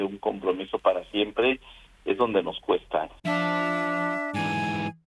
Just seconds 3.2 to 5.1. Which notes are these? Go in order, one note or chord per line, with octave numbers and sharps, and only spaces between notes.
F3 D4 E5 A5
G#2 E3 G#5